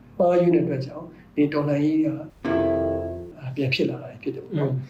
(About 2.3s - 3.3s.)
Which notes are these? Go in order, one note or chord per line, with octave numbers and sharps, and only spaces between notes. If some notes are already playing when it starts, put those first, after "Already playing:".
F2 C3 D#3 E4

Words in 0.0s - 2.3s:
ပါယူတဲ့အတွက်ကြောင့်ဒီဒေါ်လာရေးက